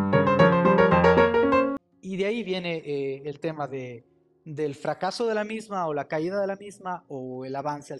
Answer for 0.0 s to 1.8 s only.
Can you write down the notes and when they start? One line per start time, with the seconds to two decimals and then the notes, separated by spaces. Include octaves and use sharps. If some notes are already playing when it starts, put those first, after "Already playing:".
Already playing: G2
0.13 C#3 A#4 C#5
0.27 C5
0.39 F3 A#4 C#5
0.52 C5
0.65 G3 C5
0.78 A#4 C#5
0.91 F2 C5
1.04 A#4 C#5
1.17 A#3 A#4 C#5
1.34 A#4
1.43 C#4
1.52 C5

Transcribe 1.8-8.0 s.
y de ahí viene eh, el tema de, del fracaso de la misma o la caída de la misma o el avance al